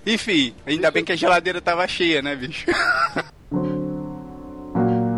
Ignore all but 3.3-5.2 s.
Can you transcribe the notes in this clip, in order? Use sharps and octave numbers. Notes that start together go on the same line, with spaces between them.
D3 F#3 C4
A#2 F#3 A#3 F#4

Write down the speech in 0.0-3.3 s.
Enfim, ainda bem que a geladeira tava cheia, né, bicho?